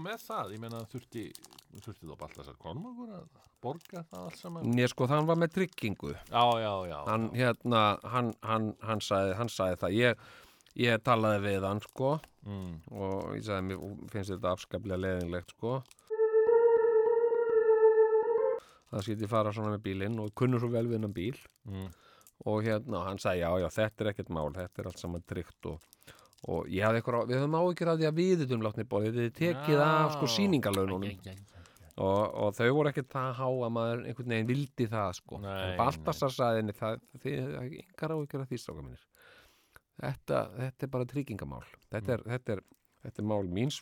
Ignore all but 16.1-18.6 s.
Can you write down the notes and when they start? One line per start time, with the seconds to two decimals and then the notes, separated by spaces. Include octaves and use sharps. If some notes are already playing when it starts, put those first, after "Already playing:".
Already playing: A4
16.47 A#4
16.77 A4
17.06 A#4
17.34 A#4
17.49 A4
18.22 A#4
18.38 A4 C5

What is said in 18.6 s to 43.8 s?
Það skilti fara svona með bílinn og kunnur svo vel við hennan bíl. Mm, og hérna, hann sagði, já, já, þetta er ekkert mál þetta er allt saman tryggt og, og ég hafði eitthvað, við höfum áhyggjur af því að við þetta látni bóðið, þið tekið af sko Já. æ, æ, æ. og, og þau voru ekkert það há að maður einhvern veginn vildi það sko. Baltasar sagði henni það, engar áhyggjur af því stráka mínir. Þetta, þetta er bara tryggingamál. Þetta er, þetta, er, þetta er mál míns